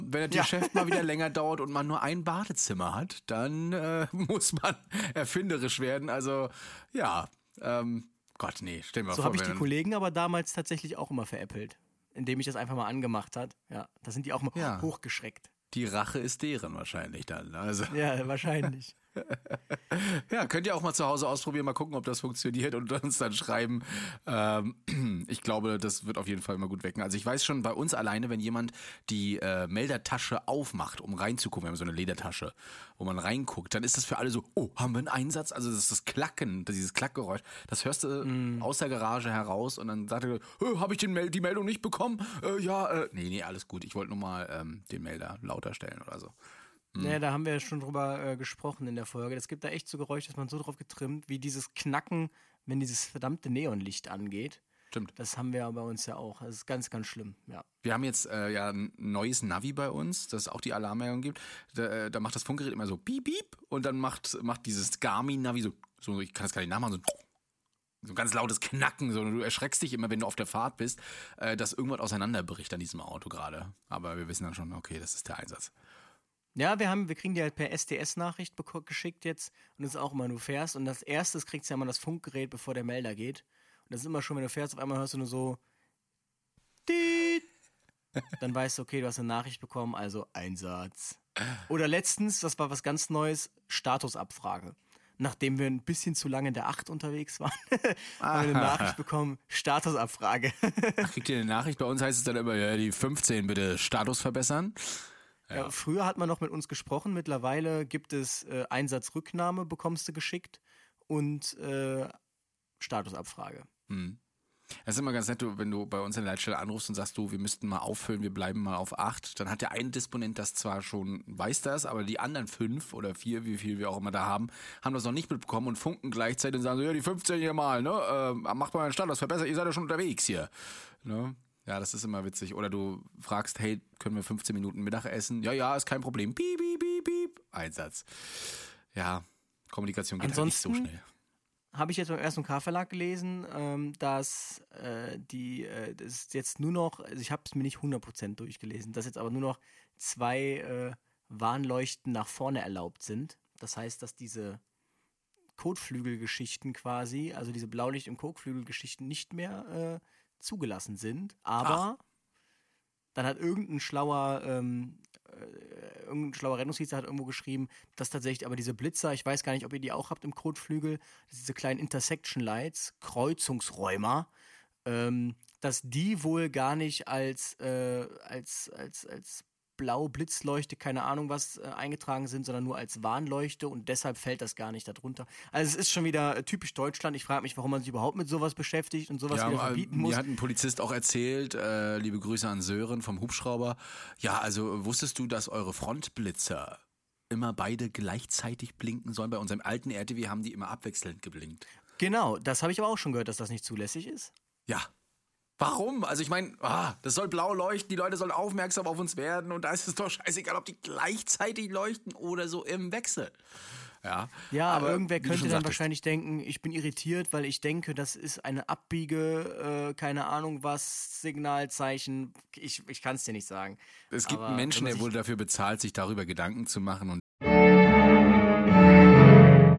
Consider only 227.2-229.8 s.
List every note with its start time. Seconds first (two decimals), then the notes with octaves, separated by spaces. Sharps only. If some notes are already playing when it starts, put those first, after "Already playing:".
227.43 D2 D3 F#3 A4
227.85 D2 D3 G#3
228.28 G#2 G#3
228.70 E2 D3 F#3 A4
229.12 F#2 C#3 E3 G#3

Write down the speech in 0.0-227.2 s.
Wenn das Geschäft mal wieder länger dauert und man nur ein Badezimmer hat, dann äh, muss man erfinderisch werden. Also ja, ähm, Gott, nee, stell dir mal So vor. habe ich die Kollegen aber damals tatsächlich auch immer veräppelt. Indem ich das einfach mal angemacht hat. Ja, da sind die auch mal Ja. hochgeschreckt. die Rache ist deren wahrscheinlich dann. Also Ja, wahrscheinlich. ja, könnt ihr auch mal zu Hause ausprobieren, mal gucken, ob das funktioniert und uns dann schreiben, ähm, Ich glaube, das wird auf jeden Fall immer gut wecken. Also ich weiß schon, bei uns alleine, wenn jemand die äh, Meldertasche aufmacht, um reinzugucken, wir haben so eine Ledertasche, wo man reinguckt, dann ist das für alle so, oh, haben wir einen Einsatz? Also das ist das Klacken, dieses Klackgeräusch. Das hörst du Mm. aus der Garage heraus und dann sagt er, oh, habe ich den Mel die Meldung nicht bekommen? Äh, ja, äh, nee, nee, alles gut. Ich wollte nur mal ähm, den Melder lauter stellen oder so. Ja, da haben wir ja schon drüber äh, gesprochen in der Folge. Es gibt da echt so Geräusche, dass man so drauf getrimmt, wie dieses Knacken, wenn dieses verdammte Neonlicht angeht. Stimmt. Das haben wir ja bei uns ja auch. Das ist ganz, ganz schlimm, ja. Wir haben jetzt äh, ja ein neues Navi bei uns, das auch die Alarmmeldung gibt. Da, äh, da macht das Funkgerät immer so piep, piep und dann macht, macht dieses Garmin-Navi so, so, ich kann das gar nicht nachmachen, so, so ein ganz lautes Knacken. So, du erschreckst dich immer, wenn du auf der Fahrt bist, äh, dass irgendwas auseinanderbricht an diesem Auto gerade. Aber wir wissen dann schon, okay, das ist der Einsatz. Ja, wir haben, wir kriegen die halt per SDS-Nachricht geschickt jetzt und das ist auch immer, du fährst und als erstes kriegst du ja immer das Funkgerät, bevor der Melder geht. Und das ist immer schon, wenn du fährst, auf einmal hörst du nur so Diet. Dann weißt du, okay, du hast eine Nachricht bekommen, also Einsatz. Oder letztens, das war was ganz Neues, Statusabfrage. Nachdem wir ein bisschen zu lange in der 8 unterwegs waren, haben wir eine Nachricht bekommen, Statusabfrage. Kriegt ihr eine Nachricht? Bei uns heißt es dann immer, ja, die 15 bitte Status verbessern. Ja. früher hat man noch mit uns gesprochen, mittlerweile gibt es äh, Einsatzrücknahme, bekommst du geschickt und äh, Statusabfrage. Das ist immer ganz nett, wenn du bei uns in der Leitstelle anrufst und sagst, du, wir müssten mal auffüllen, wir bleiben mal auf acht. Dann hat der eine Disponent das zwar schon, weiß das, aber die anderen fünf oder vier, wie viel wir auch immer da haben, haben das noch nicht mitbekommen und funken gleichzeitig und sagen so, ja, die 15 hier mal, ne, äh, macht mal einen Standard, verbessert, ihr seid ja schon unterwegs hier. Ne? Ja, das ist immer witzig. Oder du fragst, hey, können wir 15 Minuten Mittagessen? Ja, ja, ist kein Problem. Piep, piep, piep, piep. Einsatz. Ja, Kommunikation geht halt nicht so Ansonsten- schnell. Habe ich jetzt beim ersten K-Verlag gelesen, ähm, dass äh, die, äh, das ist jetzt nur noch, also ich habe es mir nicht 100% durchgelesen, dass jetzt aber nur noch zwei äh, Warnleuchten nach vorne erlaubt sind. Das heißt, dass diese Kotflügelgeschichten quasi, also diese Blaulicht- und Kotflügelgeschichten nicht mehr äh, zugelassen sind. Aber dann hat irgendein schlauer, ähm, äh, irgendein schlauer Rettungsdienst hat irgendwo geschrieben, dass tatsächlich aber diese Blitzer, ich weiß gar nicht, ob ihr die auch habt im Kotflügel, diese kleinen Intersection Lights, Kreuzungsräumer, ähm, dass die wohl gar nicht als, äh, als, als, als blau Blitzleuchte, keine Ahnung was, äh, eingetragen sind, sondern nur als Warnleuchte und deshalb fällt das gar nicht darunter. Also es ist schon wieder äh, typisch Deutschland. Ich frage mich, warum man sich überhaupt mit sowas beschäftigt und sowas wieder äh, verbieten muss. Mir hat ein Polizist auch erzählt, äh, liebe Grüße an Sören vom Hubschrauber. Ja, also wusstest du, dass eure Frontblitzer immer beide gleichzeitig blinken sollen? Bei unserem alten RTW haben die immer abwechselnd geblinkt. Genau, das habe ich aber auch schon gehört, dass das nicht zulässig ist. Ja. Warum? Also ich meine, ah, das soll blau leuchten, die Leute sollen aufmerksam auf uns werden und da ist es doch scheißegal, ob die gleichzeitig leuchten oder so im Wechsel. Ja, Ja, aber irgendwer könnte dann sagtest, wahrscheinlich denken, ich bin irritiert, weil ich denke, das ist eine Abbiege, äh, keine Ahnung was, Signalzeichen. Ich, ich kann es dir nicht sagen. Es gibt Aber einen Menschen, der wohl dafür bezahlt, sich darüber Gedanken zu machen und